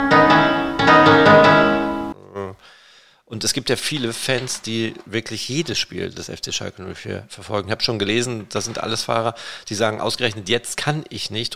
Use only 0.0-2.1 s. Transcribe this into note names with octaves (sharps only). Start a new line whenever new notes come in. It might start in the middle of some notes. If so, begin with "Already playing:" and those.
Already playing: C#4
B3 D#4
C#4 E4
C#4
B3 D#4
A#3 C#4
G#3 B3
C#4 E4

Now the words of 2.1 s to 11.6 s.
äh, und es gibt ja viele Fans, die wirklich jedes Spiel des FC Schalke 04 verfolgen. Ich habe schon gelesen, das sind alles Fahrer, die sagen, ausgerechnet jetzt kann ich nicht